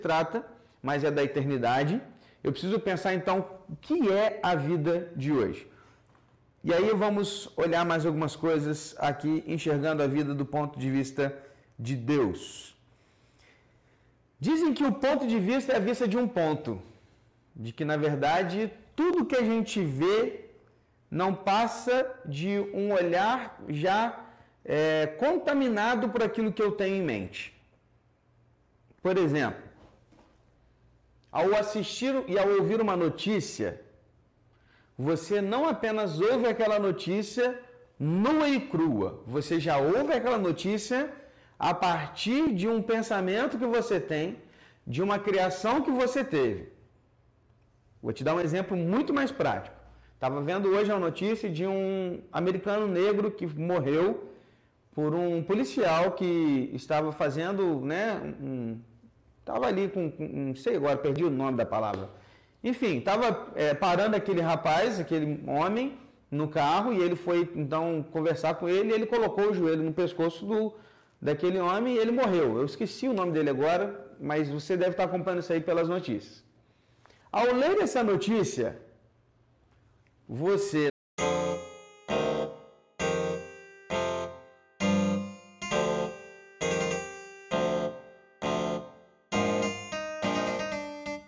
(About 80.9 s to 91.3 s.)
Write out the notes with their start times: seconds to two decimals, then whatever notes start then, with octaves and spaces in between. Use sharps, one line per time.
81.18 F2 D3 F3 G#4
82.09 D2 C3 D#3
83.00 F2 D#3 G4
83.90 F2 C3 F3
84.80 G2 F3 F4
85.62 F4
85.71 D2 D3 F3 G4
86.61 F2 D#3 G#4
86.71 G4
86.81 F4
86.91 G4
87.51 D2 C3 F3
88.42 D2 C3 F3
89.32 A#1 G#2 F3 F4
89.62 F4
89.92 D#4
90.23 A#1 A#2 F3 D4
90.35 D#4
90.47 D4
90.59 D#4
90.72 D4
91.06 D4